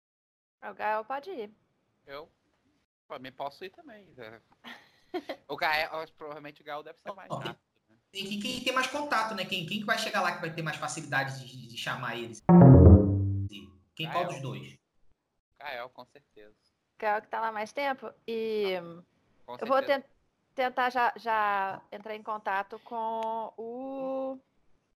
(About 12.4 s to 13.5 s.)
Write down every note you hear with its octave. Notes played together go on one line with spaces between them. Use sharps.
F3
C3
F2
G2